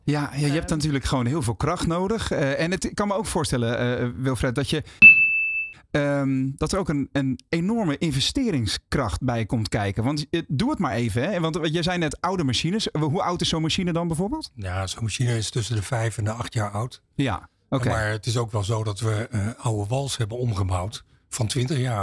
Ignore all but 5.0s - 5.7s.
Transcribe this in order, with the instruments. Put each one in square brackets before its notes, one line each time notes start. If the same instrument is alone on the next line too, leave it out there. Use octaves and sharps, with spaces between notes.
[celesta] E7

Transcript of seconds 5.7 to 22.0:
um, dat er ook een, een enorme investeringskracht bij komt kijken. Want doe het maar even. Hè? Want je zei net oude machines. Hoe oud is zo'n machine dan bijvoorbeeld? Ja, zo'n machine is tussen de vijf en de acht jaar oud. Ja, oké. Okay. Maar het is ook wel zo dat we oude wals hebben omgebouwd van 20 jaar